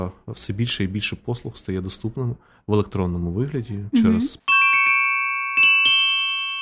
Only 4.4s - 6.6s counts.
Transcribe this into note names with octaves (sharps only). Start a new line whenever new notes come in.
C#6 G6 E7
D7
C#7
D7
E7
F#7
G7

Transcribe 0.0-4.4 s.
все більше і більше послуг стає доступним в електронному вигляді через угу.